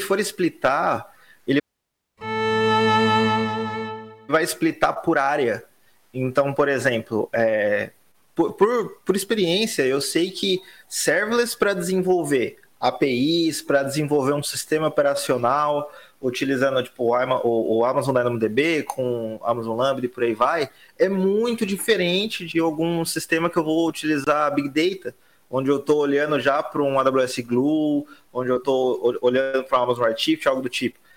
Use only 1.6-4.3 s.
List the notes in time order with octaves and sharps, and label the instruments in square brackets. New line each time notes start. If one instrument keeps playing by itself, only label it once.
[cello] A2 A4